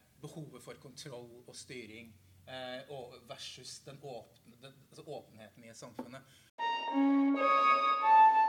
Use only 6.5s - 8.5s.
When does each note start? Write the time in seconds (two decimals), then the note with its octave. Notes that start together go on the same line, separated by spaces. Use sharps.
6.60 A#5
6.91 C#4
7.37 C#5 D#6
8.04 A5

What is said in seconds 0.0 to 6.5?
behovet for kontroll og styring versus den åpne, den, altså åpenheten i et samfunnet.